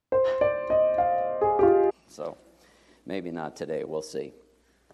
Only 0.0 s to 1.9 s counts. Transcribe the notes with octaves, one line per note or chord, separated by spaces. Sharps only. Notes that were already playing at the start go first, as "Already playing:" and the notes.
C5
D5
D#5
F5
G#4
G4
F4